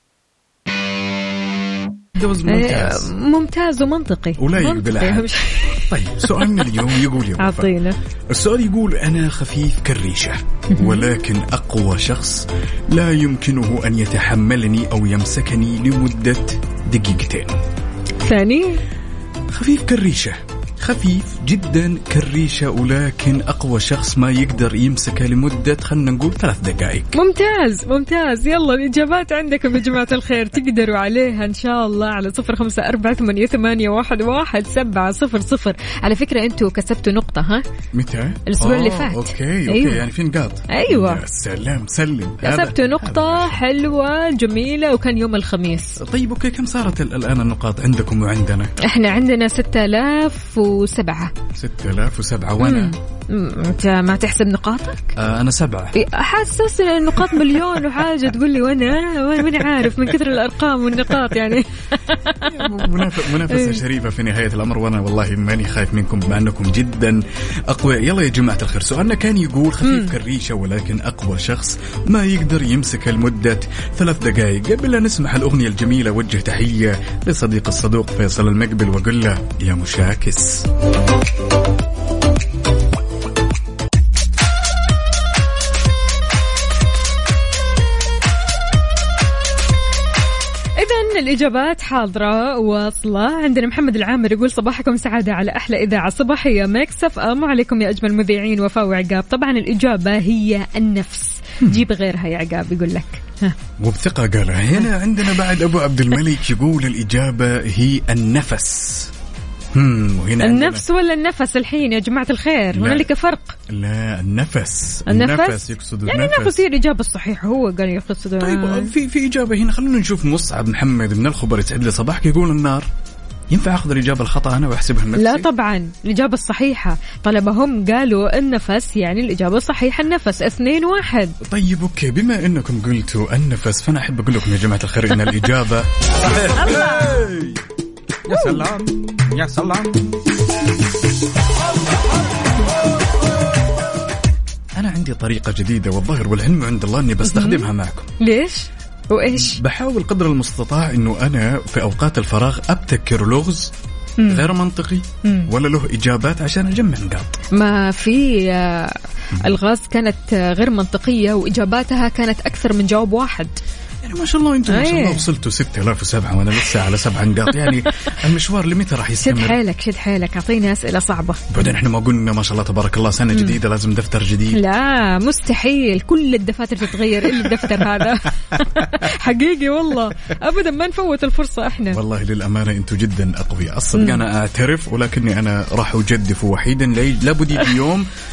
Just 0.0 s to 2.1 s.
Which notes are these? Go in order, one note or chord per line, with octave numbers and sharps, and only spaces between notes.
G2 B4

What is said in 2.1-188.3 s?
dose ممتاز آه، ممتاز. ومنطقي. ولا أحد. طيب سؤالنا اليوم يقول يا أعطينا. السؤال يقول أنا خفيف كالريشة ولكن أقوى شخص لا يمكنه أن يتحملني أو يمسكني لمدة دقيقتين. ثاني؟ خفيف كالريشة. خفيف جدا كالريشة ولكن أقوى شخص ما يقدر يمسكه لمدة خلنا نقول ثلاث دقائق. ممتاز ممتاز. يلا الإجابات عندكم يا جماعة الخير. تقدروا عليها إن شاء الله على صفر خمسة أربعة ثمانية, ثمانية واحد, واحد سبعة صفر صفر. على فكرة أنتم كسبتوا نقطة ها؟ متى؟ الأسبوع اللي آه، فات. okay okay أيوة. يعني في نقاط. أيوة. يا سلام سلم. كسبتوا نقطة هذا. حلوة جميلة وكان يوم الخميس. طيب أوكي كم صارت الآن النقاط عندكم وعندنا؟ إحنا عندنا 6000 و 6007 6007 وأنا؟ أنت ما تحسب نقاطك؟ آه أنا سبعة. إيه، حاسس النقاط مليون وحاجة. تقول لي وأنا؟ ماني عارف من كثر الأرقام والنقاط يعني. منافسة إيه. شريفة في نهاية الأمر. وأنا والله ماني خايف منكم بما أنكم جدا اقوياء يلا يا جماعة الخير سؤالنا كان يقول خفيف كالريشة ولكن أقوى شخص ما يقدر يمسك المدة ثلاث دقائق قبل لا نسمح الأغنية الجميلة وجه تحية لصديق الصدوق فيصل المقبل وقل له يا مشاكس. إذا الإجابات حاضرة واصلة عندنا محمد العامر يقول صباحكم سعادة على أحلى إذاعة صباحية. مكسف أم عليكم يا أجمل مذيعين. وفاء وعقاب. طبعا الإجابة هي النفس. جيب غيرها يا عقاب يقول لك. ها. وبثقة قالها. هنا عندنا بعد أبو عبد الملك يقول الإجابة هي النفس. وهنا النفس ولا النفس الحين يا جماعة الخير؟ لا. هنالك فرق. لا النفس. النفس, يقصد يعني النفس. النفس هي الإجابة الصحيحة هو قال يقصد طيب في في إجابة هنا. خلونا نشوف مصعب محمد من الخبر يسعد لي صباحك يقول النار. ينفع أخذ الإجابة الخطأ أنا وأحسبها لنفسي؟ لا طبعا الإجابة الصحيحة. طالما هم قالوا النفس يعني الإجابة الصحيحة النفس. اثنين واحد. طيب أوكي. بما إنكم قلتوا النفس فأنا أحب أقول لكم يا جماعة الخير إن الإجابة يا سلام يا سلام. أنا عندي طريقة جديدة والظاهر والعلم عند الله إني بستخدمها معكم. ليش؟ وإيش؟ بحاول قدر المستطاع إنه أنا في أوقات الفراغ أبتكر لغز غير منطقي ولا له إجابات عشان أجمع نقاط. ما في آه، الغاز كانت غير منطقية وإجاباتها كانت أكثر من جواب واحد. يعني ما شاء الله أنتم ما شاء الله إيه. وصلتوا 6007 وأنا لسه على سبع نقاط. يعني المشوار لمتى راح شد يستمر؟ حيلك شد حيلك. أعطيني أسئلة صعبة. بعدين إحنا ما قلنا ما شاء الله تبارك الله سنة جديدة لازم دفتر جديد. لا مستحيل. كل الدفاتر تتغير إلا الدفتر هذا. حقيقي والله. أبدا ما نفوت الفرصة إحنا. والله للأمانة أنتم جدا أقوياء. الصدق أنا أعترف ولكني أنا راح أجدف وحيدا. لابد يوم